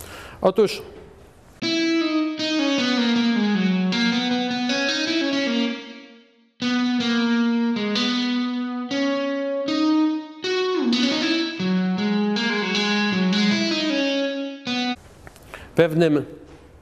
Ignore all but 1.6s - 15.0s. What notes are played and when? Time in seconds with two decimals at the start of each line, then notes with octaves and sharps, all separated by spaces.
1.63 E4
2.01 D#4
2.39 D#4
2.59 C#4
2.78 B3
2.97 A#3
3.16 A#3
3.36 G#3
3.55 F#3
3.92 A#3
4.12 B3
4.31 B3
4.51 B3
4.69 C#4
4.88 D#4
5.07 E4
5.21 C#4
5.33 C#4
5.47 A#3
6.62 B3
7.00 A#3
7.76 G#3
7.95 B3
8.91 C#4
9.68 D#4
10.44 F#4
10.83 A#3
10.92 B3
11.03 C#4
11.12 D#4
11.22 E4
11.60 F#3
11.98 G#3
12.36 A#3
12.50 G#3
12.62 F#3
12.75 G#3
13.13 F#3
13.32 G#3
13.51 E4
13.71 D#4
13.90 C#4
14.67 B3